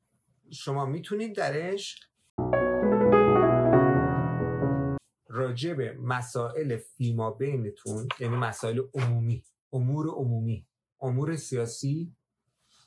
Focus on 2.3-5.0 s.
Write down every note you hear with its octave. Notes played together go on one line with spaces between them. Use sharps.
B1
C#5
B2
G#3 B4
A4
B1 B4
G#4
B1
F#4
E4
B2
E4
C#3 F#4
E1
E1
E2
C#3